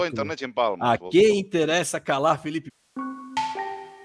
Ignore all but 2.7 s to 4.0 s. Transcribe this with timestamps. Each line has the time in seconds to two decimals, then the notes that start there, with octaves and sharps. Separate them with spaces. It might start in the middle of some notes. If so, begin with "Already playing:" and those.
2.96 C4 C#6 F#6
3.37 A5
3.55 G4 G5 A#6